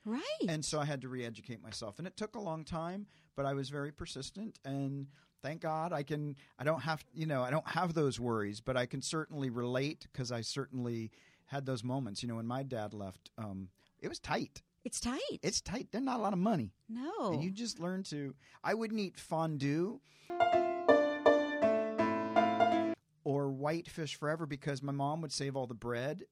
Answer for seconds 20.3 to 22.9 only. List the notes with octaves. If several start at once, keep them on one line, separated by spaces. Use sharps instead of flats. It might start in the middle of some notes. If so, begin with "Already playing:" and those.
Already playing: F4
F5
F4 E5
D4 D5
D4 D5
A3 E5
A2 E5
A2 F5
F5
E4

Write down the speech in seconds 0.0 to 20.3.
right And so I had to re educate myself. And it took a long time, but I was very persistent. And thank God I can, I don't have, you know, I don't have those worries, but I can certainly relate because I certainly had those moments. You know, when my dad left, um, it was tight. it's tight It's tight. There's not a lot of money. no And you just learn to, I wouldn't eat fondue